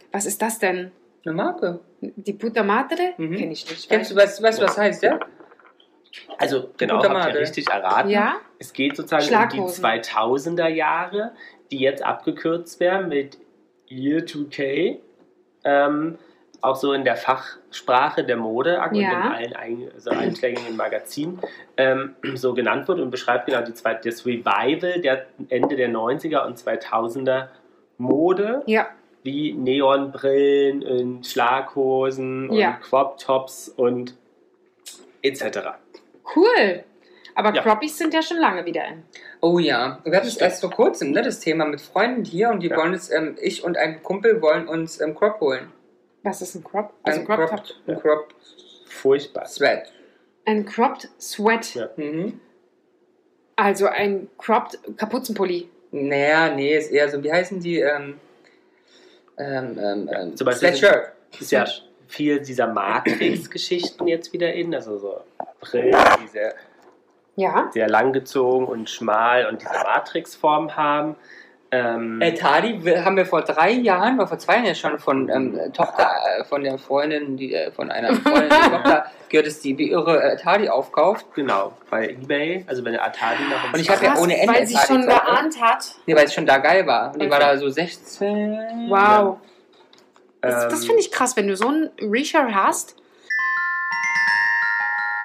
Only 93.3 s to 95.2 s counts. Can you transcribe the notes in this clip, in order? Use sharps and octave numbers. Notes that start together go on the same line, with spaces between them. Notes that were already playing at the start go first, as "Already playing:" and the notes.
Already playing: A6 B6
C6
F6
F6
A#5 B6
C7
A#5
A6 B6
A#5 G#6 A#6
A#5
F6
G#5
F6